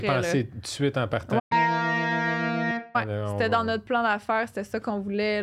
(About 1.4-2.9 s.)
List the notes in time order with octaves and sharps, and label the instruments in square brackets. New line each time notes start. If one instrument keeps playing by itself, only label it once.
[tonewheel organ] E3 [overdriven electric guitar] A#3 [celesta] A#5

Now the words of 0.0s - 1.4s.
avez là. pensé tout de suite en partant.